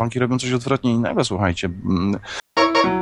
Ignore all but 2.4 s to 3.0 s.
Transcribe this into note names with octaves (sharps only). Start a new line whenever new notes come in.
E4 A#4 C#5
A#4 C#5
F#3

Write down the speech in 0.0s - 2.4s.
Banki robią coś odwrotnie innego, słuchajcie. Mm,